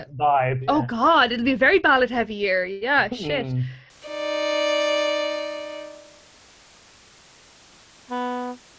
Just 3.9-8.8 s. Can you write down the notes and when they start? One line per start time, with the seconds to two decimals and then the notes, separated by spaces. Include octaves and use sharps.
4.08 D#4 D5
8.10 B3